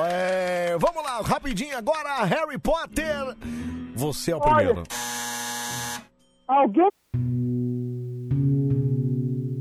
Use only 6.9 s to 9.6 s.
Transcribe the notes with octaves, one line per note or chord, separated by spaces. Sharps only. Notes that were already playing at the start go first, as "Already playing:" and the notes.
B2
C#3
B2